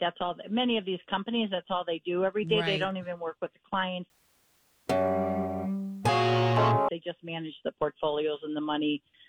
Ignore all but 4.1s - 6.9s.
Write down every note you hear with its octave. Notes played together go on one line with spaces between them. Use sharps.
F#2 G3
A#2 F#4 G#4 C#5 F5 G#5
G#3 A3 C#4